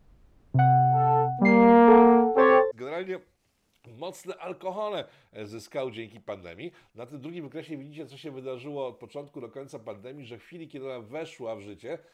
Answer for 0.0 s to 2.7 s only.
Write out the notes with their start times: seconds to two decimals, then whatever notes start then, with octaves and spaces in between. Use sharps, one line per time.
0.54 C3 F#5
0.94 A4
1.41 G3 A#3 C7
1.88 A4 F#5
2.37 C4 G4 A4 C5 C#5 A6